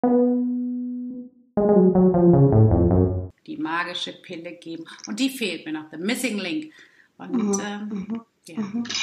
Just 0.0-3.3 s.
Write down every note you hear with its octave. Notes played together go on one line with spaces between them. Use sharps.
B3
G#3
G#3
F#3
F#3
F3
C#3
A2
F2
F#2